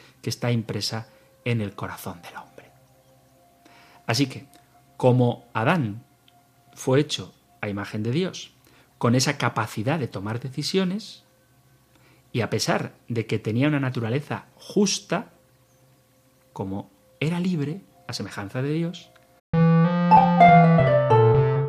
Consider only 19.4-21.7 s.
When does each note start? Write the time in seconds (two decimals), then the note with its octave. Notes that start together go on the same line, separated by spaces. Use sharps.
19.53 E3
19.85 F3
20.11 A5
20.17 F3 G5
20.40 F5
20.48 E3
20.64 E5
20.78 C3 E5
20.87 D5
21.10 A#2 A4
21.35 C3